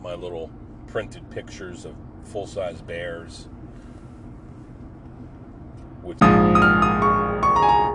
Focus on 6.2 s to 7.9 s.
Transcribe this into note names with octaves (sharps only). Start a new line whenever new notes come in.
A#1 G#2 F3 D#6
D#6
F6
D#6
C#6
C#6
A#5
G#5
A#5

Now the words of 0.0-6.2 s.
my little printed pictures of full size bears with